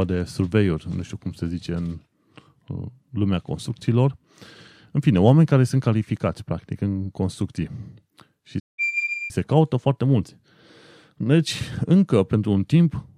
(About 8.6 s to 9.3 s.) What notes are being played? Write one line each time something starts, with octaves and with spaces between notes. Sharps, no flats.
D7
D7
D7